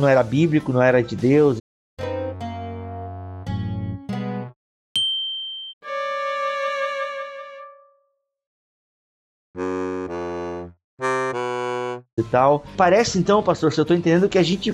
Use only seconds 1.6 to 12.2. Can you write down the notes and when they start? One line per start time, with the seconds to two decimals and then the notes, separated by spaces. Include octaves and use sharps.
1.99 F#2 C4 D#4 B4
2.41 A#3
3.47 A1 F#2 A2 C#4
4.09 B2 G3 G#3 B3
4.96 G7
5.86 C#5 D5
9.56 F#2
10.08 F2
11.01 C3
11.33 B2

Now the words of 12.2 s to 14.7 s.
e tal. Parece então, pastor, se eu tô entendendo que a gente